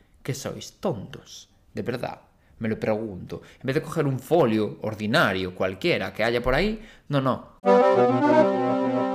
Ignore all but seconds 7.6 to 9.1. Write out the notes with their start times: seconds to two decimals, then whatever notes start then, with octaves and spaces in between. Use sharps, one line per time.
7.66 G3 B3
7.80 G3 C4
7.95 B2 B3
8.08 B2 C4
8.20 B2 D4
8.30 D#4
8.37 G3 C4
8.52 B2
8.67 G3
8.81 B2
8.95 G3